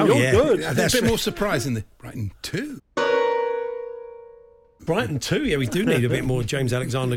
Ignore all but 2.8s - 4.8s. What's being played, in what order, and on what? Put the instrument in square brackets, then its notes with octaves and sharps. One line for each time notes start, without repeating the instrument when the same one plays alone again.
[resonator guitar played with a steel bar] A#4 B4 C#5